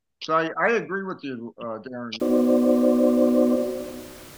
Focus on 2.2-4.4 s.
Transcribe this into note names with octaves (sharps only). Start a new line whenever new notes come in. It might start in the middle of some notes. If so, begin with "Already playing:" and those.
B3 D#4 F#4 C5 D5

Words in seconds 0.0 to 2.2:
So I, I agree with you, uh, Darin.